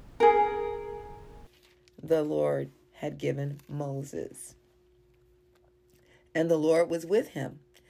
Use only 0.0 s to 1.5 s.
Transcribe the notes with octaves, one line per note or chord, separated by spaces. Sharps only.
G#4 A#4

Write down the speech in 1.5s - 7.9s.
the Lord had given Moses. And the Lord was with him